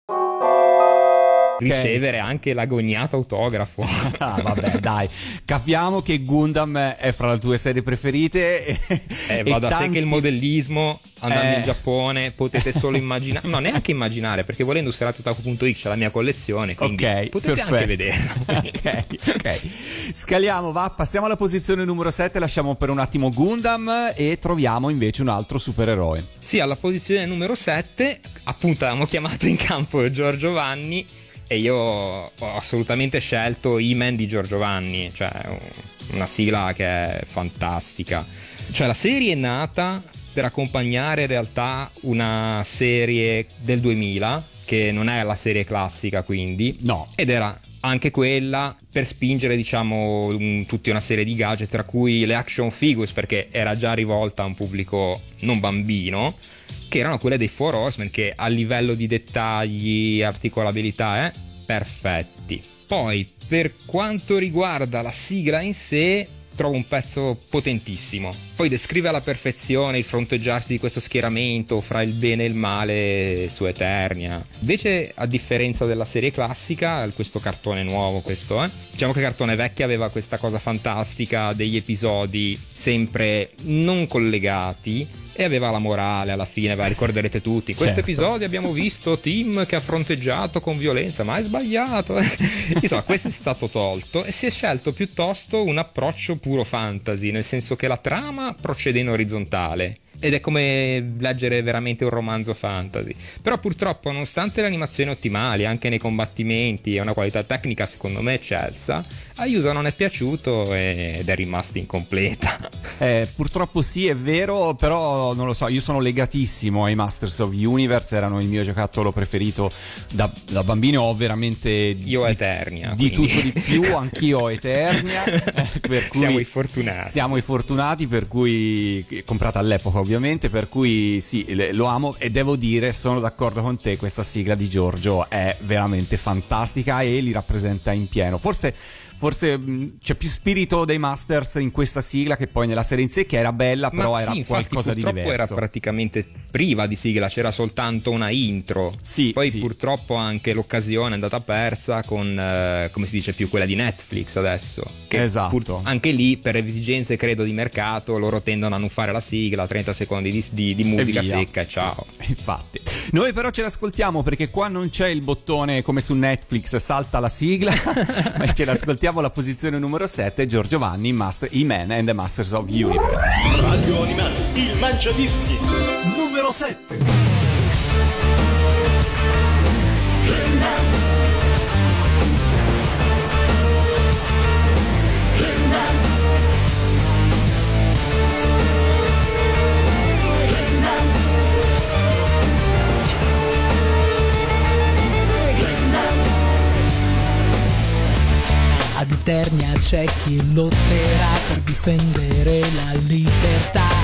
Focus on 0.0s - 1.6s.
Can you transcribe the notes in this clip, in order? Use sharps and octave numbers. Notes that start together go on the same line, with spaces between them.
G#3 F#4 G5
B3 C5 D5 E5 F5 A5
D#5